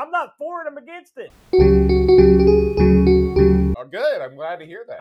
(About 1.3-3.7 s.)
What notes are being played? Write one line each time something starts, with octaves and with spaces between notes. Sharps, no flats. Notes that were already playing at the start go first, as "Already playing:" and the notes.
F#4
C#2 C#3 F#3 G4
F#4
F#4
C#2 C#3 F#3 G4
G4
G#4
D2 C#3 F#3 G#4
F#4
D2 C#3 F#3 G4